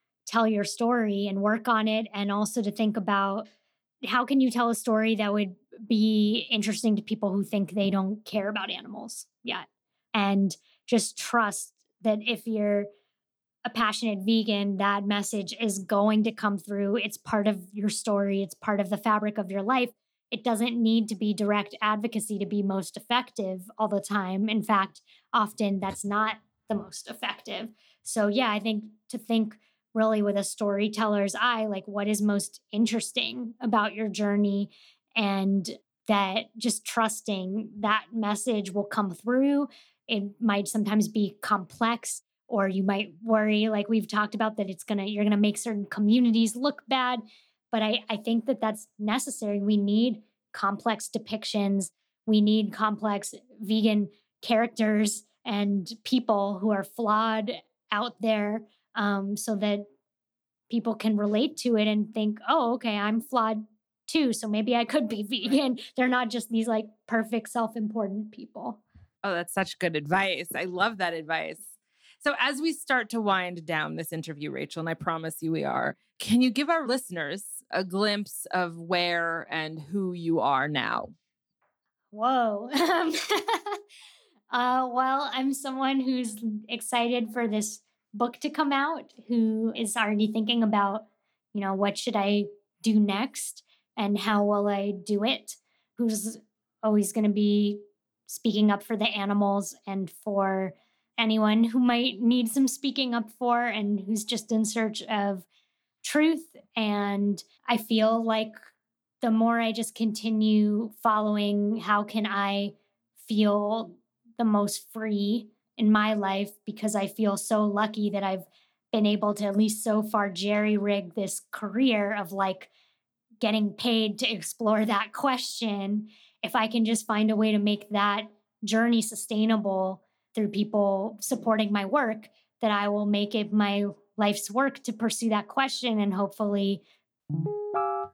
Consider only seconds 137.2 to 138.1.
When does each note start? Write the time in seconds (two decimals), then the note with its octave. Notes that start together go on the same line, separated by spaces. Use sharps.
137.30 D3 E3
137.46 G#4
137.74 G4 F5 G#5 D6 E6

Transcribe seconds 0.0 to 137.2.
tell your story and work on it and also to think about how can you tell a story that would be interesting to people who think they don't care about animals yet and just trust that if you're a passionate vegan that message is going to come through it's part of your story it's part of the fabric of your life it doesn't need to be direct advocacy to be most effective all the time. In fact, often that's not the most effective. So, yeah, I think to think really with a storyteller's eye, like what is most interesting about your journey and that just trusting that message will come through. It might sometimes be complex or you might worry like we've talked about that it's going to you're going to make certain communities look bad but I, I think that that's necessary. We need complex depictions. We need complex vegan characters and people who are flawed out there um, so that people can relate to it and think, oh, okay, I'm flawed too. So maybe I could be vegan. They're not just these like perfect, self important people. Oh, that's such good advice. I love that advice. So, as we start to wind down this interview, Rachel, and I promise you we are, can you give our listeners a glimpse of where and who you are now? Whoa. uh, well, I'm someone who's excited for this book to come out, who is already thinking about, you know, what should I do next and how will I do it? Who's always going to be speaking up for the animals and for anyone who might need some speaking up for and who's just in search of truth. And I feel like the more I just continue following, how can I feel the most free in my life because I feel so lucky that I've been able to at least so far jerry rig this career of like getting paid to explore that question. If I can just find a way to make that journey sustainable through people supporting my work that I will make it my life's work to pursue that question and hopefully